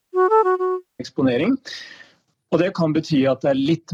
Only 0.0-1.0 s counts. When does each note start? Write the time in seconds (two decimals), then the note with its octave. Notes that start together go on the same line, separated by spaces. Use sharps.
0.14 F#4
0.30 A4
0.44 F#4
0.59 F#4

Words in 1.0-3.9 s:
eksponering. Og Det kan bety at det er litt